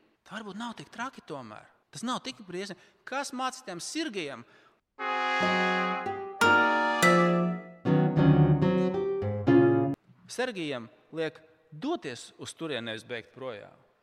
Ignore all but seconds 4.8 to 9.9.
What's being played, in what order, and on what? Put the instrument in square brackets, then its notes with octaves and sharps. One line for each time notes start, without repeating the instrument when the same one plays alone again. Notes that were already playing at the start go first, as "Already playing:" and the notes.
[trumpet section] C4 F#4 G#4
[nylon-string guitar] F#3 D#5
G4
[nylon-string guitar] A#3 D#4 F#4 [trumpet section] G#4 D5 [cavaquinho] A#4
[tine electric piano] F3 [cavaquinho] E5
[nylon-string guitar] D#3 F#3 B3 C#4
D2 D3 D#3 F3 F#3 C#4
F#3 C4
G4
G#2
A#2 C#3 C#4 F4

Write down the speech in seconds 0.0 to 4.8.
tad varbūt nav tik traki tomēr. Tas nav tik briesmīgi. Kas mācītājiem Sergejam,